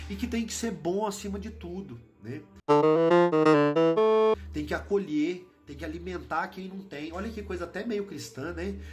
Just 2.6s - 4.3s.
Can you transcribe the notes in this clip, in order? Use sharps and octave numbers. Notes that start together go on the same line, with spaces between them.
D3
D#3
E3
F3
D#3
D#3
D3
E3
A3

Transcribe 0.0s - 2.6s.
E que tem que ser bom acima de tudo, né?